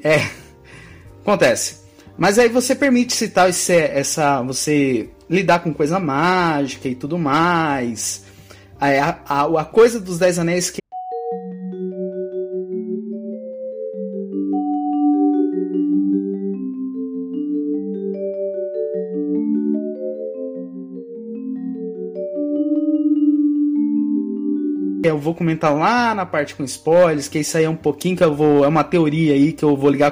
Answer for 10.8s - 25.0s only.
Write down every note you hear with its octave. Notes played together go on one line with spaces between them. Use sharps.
F#5
A#4
F#3
F#3
F#4
D5
F#4
F#4
F#3
A3
G4
D5
C5
C5
A4
G3
G4
D4
F#5
F#5
D4
G4
F#4
F#3
D4
G3
G4
G3
C4
C4
A4
F#3
D4
A4
G3
G4
D5
D5
F#4
A4
F#3
D4
A3
F#4
D#5
C5
A4
C4
F#3
G4
A#4
A3
C4
F#3
A4
F#4
D5
D4
D#4
D#4
D4
D4
D4
D4
A3
C4
G4
D4
F#4
G3